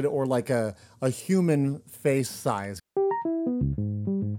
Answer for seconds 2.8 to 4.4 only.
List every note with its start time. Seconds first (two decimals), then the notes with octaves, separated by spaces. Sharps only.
2.97 G4
3.11 A#5
3.25 E4
3.47 B3
3.61 C#2
3.78 G#2
4.07 G3
4.22 G#2